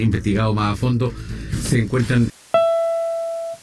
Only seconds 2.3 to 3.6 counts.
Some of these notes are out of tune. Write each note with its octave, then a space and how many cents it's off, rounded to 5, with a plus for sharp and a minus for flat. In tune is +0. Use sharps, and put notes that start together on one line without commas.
E5 +15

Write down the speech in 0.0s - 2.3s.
investigados más a fondo se encuentran